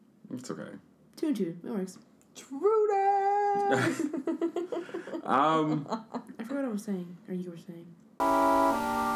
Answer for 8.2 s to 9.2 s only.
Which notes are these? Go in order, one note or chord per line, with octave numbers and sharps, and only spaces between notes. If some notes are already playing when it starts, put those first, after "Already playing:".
Already playing: C#4 E4 G4 A#4
A#3 D4 G4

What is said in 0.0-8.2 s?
it's okay. Two and two. It works. Rudy! Um, I forgot what I was saying, or you were saying.